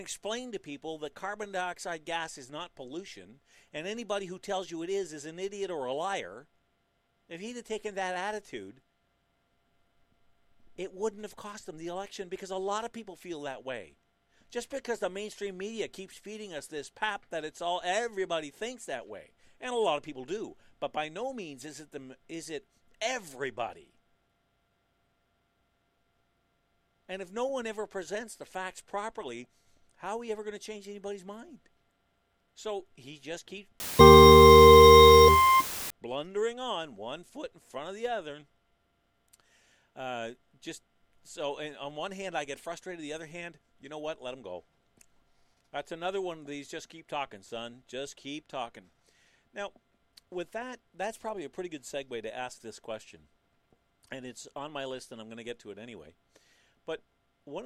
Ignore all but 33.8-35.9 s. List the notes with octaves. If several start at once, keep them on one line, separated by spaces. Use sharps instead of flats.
D#2 G4 A#4 C6